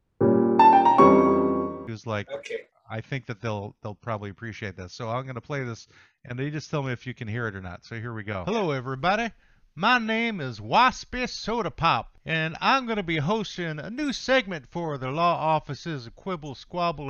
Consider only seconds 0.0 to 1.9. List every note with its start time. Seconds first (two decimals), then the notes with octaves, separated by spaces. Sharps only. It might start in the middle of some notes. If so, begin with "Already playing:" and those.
0.21 A#2 G3 C#4
0.59 A5
0.73 G5
0.85 A#5
0.98 F2 E3 G3 C#4 C#6